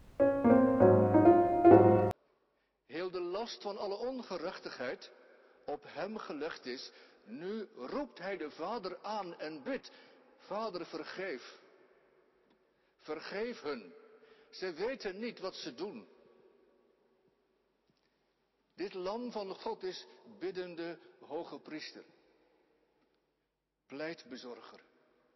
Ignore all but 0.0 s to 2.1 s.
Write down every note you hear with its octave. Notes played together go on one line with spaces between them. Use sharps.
C#4
A#3
C4
G#2 F#3 C#4
D#4
F4
F4
G#2 F#3 F#4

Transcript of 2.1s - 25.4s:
heel de last van alle ongerechtigheid op hem gelegd is, nu roept hij de Vader aan en bidt, Vader vergeef. Vergeef hun. Ze weten niet wat ze doen. Dit lam van God is biddende hoge priester. Pleitbezorger.